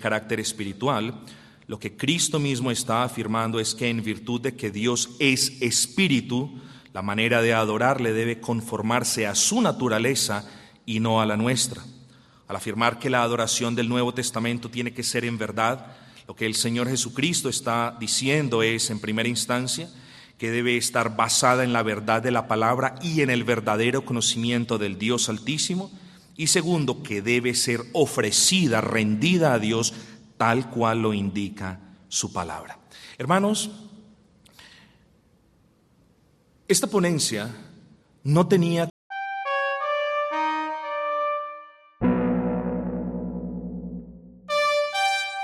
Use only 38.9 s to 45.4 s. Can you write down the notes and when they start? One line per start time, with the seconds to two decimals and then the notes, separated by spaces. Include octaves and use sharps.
39.11 G5
39.45 C#5
39.81 D5
40.32 D#4
40.83 D5
42.01 A#1 F3 F#3 B3
44.50 D5
44.93 G5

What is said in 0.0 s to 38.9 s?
carácter espiritual, lo que Cristo mismo está afirmando es que en virtud de que Dios es espíritu, la manera de adorarle debe conformarse a su naturaleza y no a la nuestra. Al afirmar que la adoración del Nuevo Testamento tiene que ser en verdad, lo que el Señor Jesucristo está diciendo es, en primera instancia, que debe estar basada en la verdad de la palabra y en el verdadero conocimiento del Dios Altísimo. Y segundo, que debe ser ofrecida, rendida a Dios, tal cual lo indica su palabra. Hermanos, esta ponencia no tenía